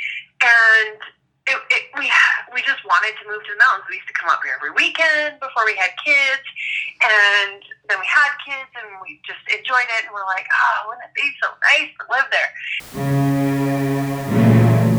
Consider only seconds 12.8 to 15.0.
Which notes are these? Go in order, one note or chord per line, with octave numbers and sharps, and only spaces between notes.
C#3
A#2 C#3 E3 F#3 A3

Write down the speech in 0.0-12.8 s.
and it, it, we we just wanted to move to the mountains. We used to come up here every weekend before we had kids, and then we had kids, and we just enjoyed it. And we're like, oh, wouldn't it be so nice to live there?